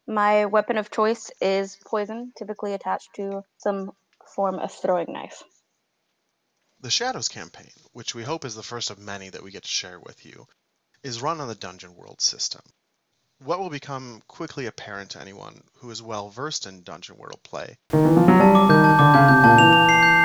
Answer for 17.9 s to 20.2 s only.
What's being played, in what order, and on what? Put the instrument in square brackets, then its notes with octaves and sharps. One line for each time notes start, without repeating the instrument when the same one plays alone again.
[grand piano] D#3
E3
F3
F#3
[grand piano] G3 [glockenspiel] A5
[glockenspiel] D6
[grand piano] D#3 [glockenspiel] G6
[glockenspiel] A5
[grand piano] D3 [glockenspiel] D6
[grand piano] C#3 [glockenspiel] G6
[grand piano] C3 [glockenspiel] G6
[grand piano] A#2 [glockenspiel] A5
[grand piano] E3 [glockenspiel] F7
[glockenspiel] F7
C7
G6